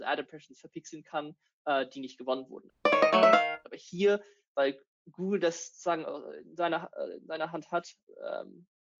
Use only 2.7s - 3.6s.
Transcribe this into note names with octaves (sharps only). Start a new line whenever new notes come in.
D5
D#3 C#5
D#5
F#3 A3
E5
D#3 F5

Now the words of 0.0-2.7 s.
Ad Impressions verpixeln kann, äh, die nicht gewonnen wurden.